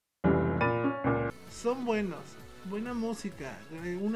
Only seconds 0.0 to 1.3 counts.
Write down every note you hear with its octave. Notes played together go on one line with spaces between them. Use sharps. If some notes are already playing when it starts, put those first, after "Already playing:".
F1 C#2 E3 G3
A#2 B5 A6 D#7
C#4
C#2 A#2